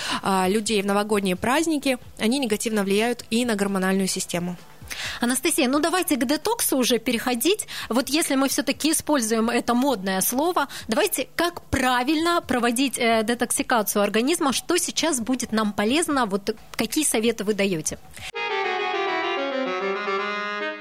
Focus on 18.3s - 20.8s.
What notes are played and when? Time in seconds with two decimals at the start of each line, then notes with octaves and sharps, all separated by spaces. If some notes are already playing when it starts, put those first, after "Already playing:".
18.35 G#4 A#4
18.50 G4 A4
18.64 F#4 G#4
18.78 F#4 G#4
18.93 F4 G4
19.07 E4 F#4
19.21 F4 G4
19.37 C#4
19.51 C4
19.65 F#3
19.80 G3
19.95 G#3
20.06 G3
20.18 G#3
20.61 D#4